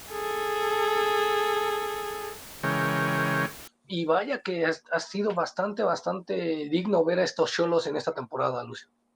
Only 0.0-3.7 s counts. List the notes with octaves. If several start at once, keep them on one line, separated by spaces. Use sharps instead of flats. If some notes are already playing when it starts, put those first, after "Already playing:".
G#4 A4
C#3 E3 G#3 A#4 C#5 G5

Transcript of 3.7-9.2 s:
Y vaya que ha, sido bastante, bastante digno ver a estos Cholos en esta temporada, Lucio.